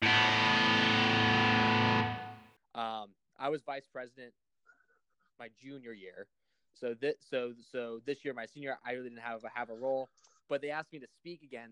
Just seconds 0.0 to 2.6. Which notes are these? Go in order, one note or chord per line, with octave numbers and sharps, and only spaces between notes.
A2 B3